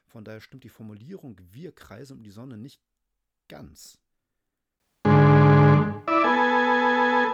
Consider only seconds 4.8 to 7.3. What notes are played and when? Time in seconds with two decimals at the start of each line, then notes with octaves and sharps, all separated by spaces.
5.05 G#2 D3 G#3
6.08 E4 D5 E5
6.24 B3 A4 G#5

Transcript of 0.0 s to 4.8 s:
Von daher stimmt die Formulierung, wir kreisen um die Sonne nicht ganz.